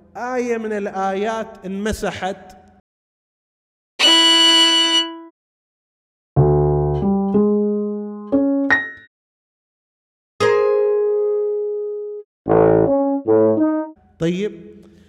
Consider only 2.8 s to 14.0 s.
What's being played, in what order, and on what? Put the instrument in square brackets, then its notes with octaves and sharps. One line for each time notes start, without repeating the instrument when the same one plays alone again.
[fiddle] E4 F#6
[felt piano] D2
G3
G#3
C#4
A#6
[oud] G#4 A#4 C5
[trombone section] A1
C#4
A2
D#4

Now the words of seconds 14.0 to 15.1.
طيب